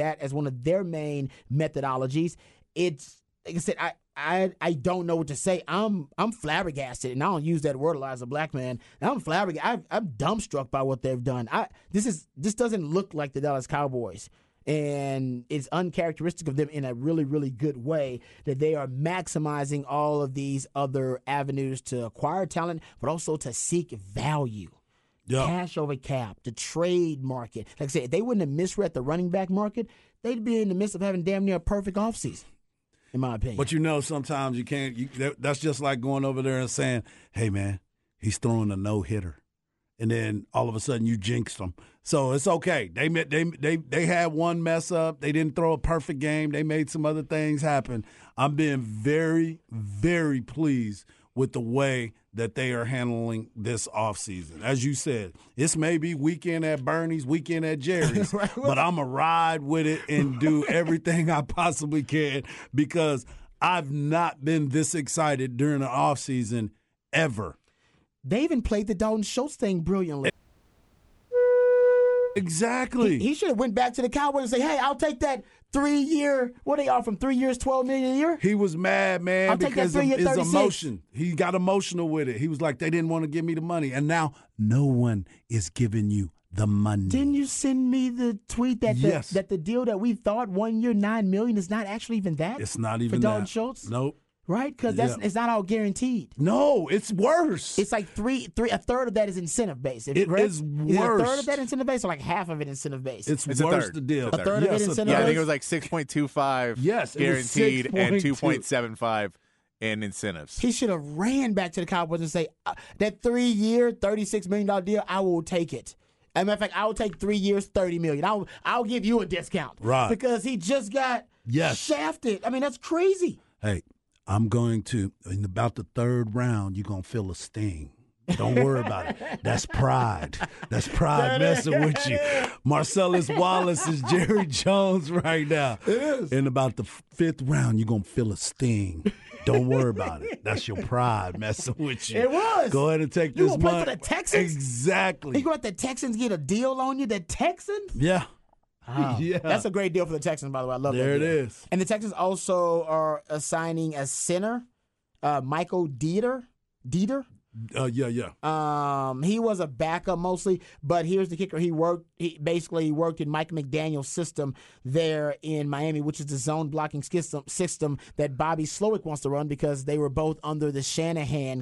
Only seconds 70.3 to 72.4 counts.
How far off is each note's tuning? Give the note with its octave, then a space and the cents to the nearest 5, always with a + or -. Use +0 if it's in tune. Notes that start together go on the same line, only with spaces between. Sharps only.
B4 -5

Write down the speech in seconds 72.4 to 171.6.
Exactly. He should have went back to the Cowboys and say, "Hey, I'll take that three year. What they offer from Three years, twelve million a year." He was mad, man, I'll because of his emotion. He got emotional with it. He was like, they didn't want to give me the money. And now no one is giving you the money. Didn't you send me the tweet that the, Yes. that the deal that we thought one year nine million is not actually even that? it's not even for Dalton that. Schultz, Nope. Right? Because that's Yeah. it's not all guaranteed. No, it's worse. It's like three, three, a third of that is incentive based. It is Is it a third of that incentive based, or like half of it incentive based? it's It's a worse third. the deal. A third of it Yes, a incentive Yeah, I think it was like six point two five. Yes, it was guaranteed and two point seven five in incentives. he should have ran back to the Cowboys and say uh, that three year, thirty six million dollar deal. I will take it. As a matter of fact, I will take three years, thirty million. I'll I'll give you a discount, Right. Because he just got Yes. shafted. I mean, that's crazy. Hey, I'm going to in about the third round. You're gonna feel a sting. Don't worry about it. That's pride. That's pride messing with you. Marcellus Wallace is Jerry Jones right now. It is. In about the fifth round, you're gonna feel a sting. Don't worry about it. That's your pride messing with you. It was. Go ahead and take this. Exactly. You gonna play money. for the Texans? Exactly. You want the Texans get a deal on you? The Texans? yeah. yeah. That's a great deal for the Texans, by the way. I love There that. There it is. And the Texans also are assigning a center, uh, Michael Deiter. Deiter. Uh, yeah, yeah. Um, he was a backup mostly, but here's the kicker: he worked. He basically worked in Mike McDaniel's system there in Miami, which is the zone blocking system system that Bobby Slowik wants to run because they were both under the Shanahan